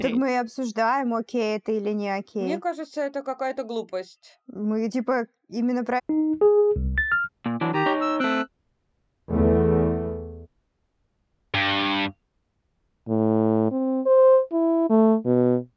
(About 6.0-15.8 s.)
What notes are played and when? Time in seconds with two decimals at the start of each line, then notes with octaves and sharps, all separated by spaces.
6.09 D#4
6.41 G#4
6.76 C2
6.98 A6
7.12 F6
7.46 A#2
7.61 E3 F#3 D4
7.74 D#3 G4 A#5
7.86 D#4 C#5
8.01 E6
8.20 A3 C4 E6 F#6
9.31 E2 A3
11.54 G2
13.08 A2
13.71 C4
14.06 C5
14.52 E4
14.90 A3
15.25 B2